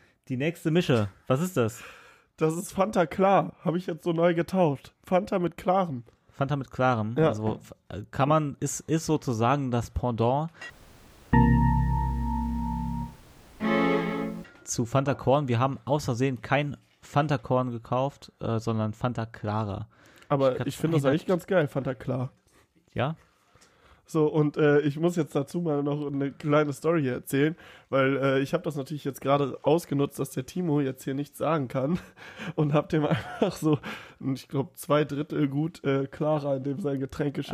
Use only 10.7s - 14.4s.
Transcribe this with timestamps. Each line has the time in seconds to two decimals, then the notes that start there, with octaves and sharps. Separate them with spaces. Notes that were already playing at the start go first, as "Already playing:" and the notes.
11.33 B1 C3 E3 A#3 A5 A#5
13.62 F3 A3 C#4 G#4 A4